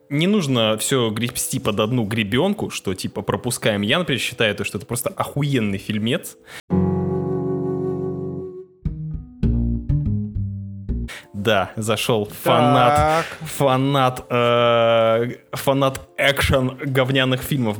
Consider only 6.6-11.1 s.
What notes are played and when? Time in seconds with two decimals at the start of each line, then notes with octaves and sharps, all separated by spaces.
6.70 F#2 C#3 E3 F#4
8.85 D#3
9.14 B3
9.43 A#1
9.89 D3
10.06 G#2
10.35 G2
10.89 A#1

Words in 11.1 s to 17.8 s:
Да, зашел фанат, Так. фанат, э, фанат экшен говняных фильмов.